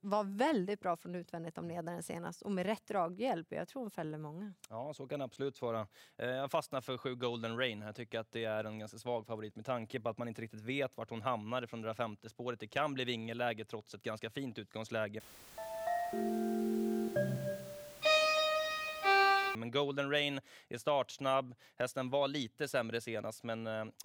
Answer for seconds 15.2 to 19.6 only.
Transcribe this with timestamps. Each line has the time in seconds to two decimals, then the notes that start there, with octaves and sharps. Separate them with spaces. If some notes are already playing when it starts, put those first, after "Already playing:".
15.58 E5 A5
15.87 F5
16.13 A3 F4 G4
17.16 C3 G3 D5
18.03 D#5
18.51 D#5
19.04 G4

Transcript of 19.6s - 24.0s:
Men Golden Rain är startsnabb. Hästen var lite sämre senast, men eh,